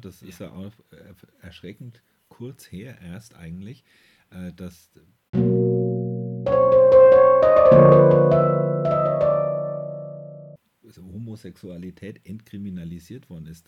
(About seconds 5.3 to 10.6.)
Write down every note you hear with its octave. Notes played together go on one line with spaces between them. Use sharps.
B2 F#3 A#3
C#5
C5
C5
C5
C#5
D#5
D5
C5
D3 F3 A#3 C#5
B4
B4
E5
E5
D#5
C#5
D5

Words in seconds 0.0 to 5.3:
Das ja. ist ja auch äh, erschreckend kurz her erst eigentlich, äh, dass